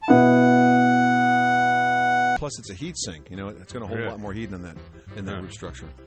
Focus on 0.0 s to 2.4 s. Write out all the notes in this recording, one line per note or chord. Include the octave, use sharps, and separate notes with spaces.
A5
B2 B3 E4 F#5